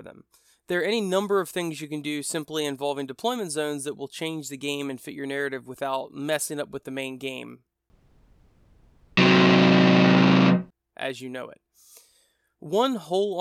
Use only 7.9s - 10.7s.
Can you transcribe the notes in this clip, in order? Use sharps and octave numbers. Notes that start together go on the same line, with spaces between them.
C3 F#3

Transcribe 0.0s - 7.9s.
them. There are any number of things you can do simply involving deployment zones that will change the game and fit your narrative without messing up with the main game